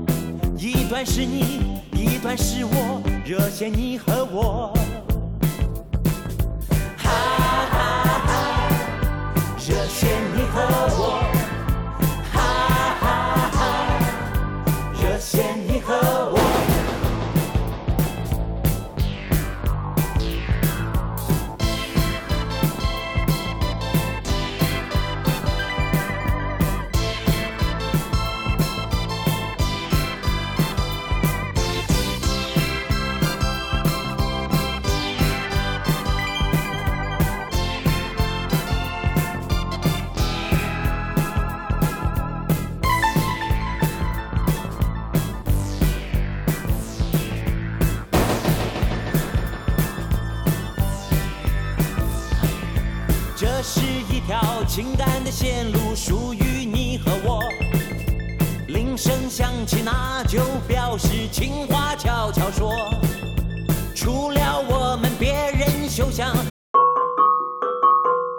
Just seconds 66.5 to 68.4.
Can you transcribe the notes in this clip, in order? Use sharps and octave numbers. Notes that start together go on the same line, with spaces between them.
B4 B5 C#6
B4 C6 D6
D#4 C#6 D#6
F#4
B4 D6 E6
F#4 C#6 D#6
B4 C6 D6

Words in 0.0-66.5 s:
一段是你，段是我，热线你和我。哈哈哈，热线你和我，哈哈哈，热线你和我。情感的线路，属于你和我。铃声响起，那就表示情话悄悄说。除了我们，别人休想